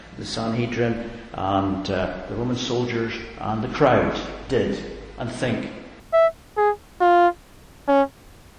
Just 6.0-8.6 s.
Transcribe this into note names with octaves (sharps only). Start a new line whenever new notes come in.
E5
G#4
F4
C#4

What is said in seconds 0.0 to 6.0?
the Sanhedrin and uh, the Roman soldiers and the crowd did and think